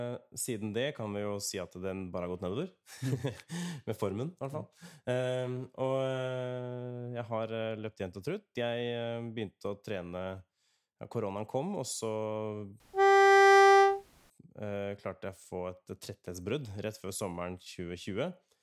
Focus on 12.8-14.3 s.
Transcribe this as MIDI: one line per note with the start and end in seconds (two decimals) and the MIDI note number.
12.96 13.93 67